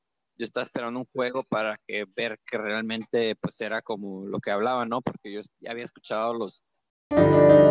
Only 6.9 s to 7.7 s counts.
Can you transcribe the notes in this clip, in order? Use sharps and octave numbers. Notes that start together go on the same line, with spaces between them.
D4
G2 D3 F3 D#4
D4
D#4